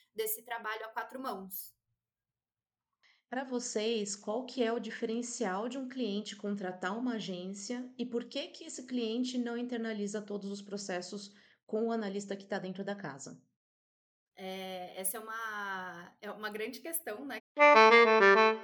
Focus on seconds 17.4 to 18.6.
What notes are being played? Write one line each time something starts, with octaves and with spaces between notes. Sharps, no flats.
D4
A3
A#3
A3
G3
A3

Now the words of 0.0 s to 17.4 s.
desse trabalho a quatro mãos. Para vocês, qual que é o diferencial de um cliente contratar uma agência e por que que esse cliente não internaliza todos os processos com o analista que está dentro da casa? É, essa é uma, é uma grande questão, né?